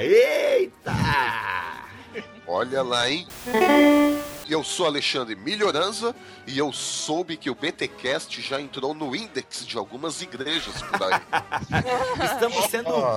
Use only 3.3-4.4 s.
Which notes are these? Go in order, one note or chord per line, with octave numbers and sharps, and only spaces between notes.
B3
A3
F#4
D4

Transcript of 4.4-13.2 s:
Eu sou Alexandre Melhoranza e eu soube que o BTcast já entrou no índex de algumas igrejas por aí. Estamos sendo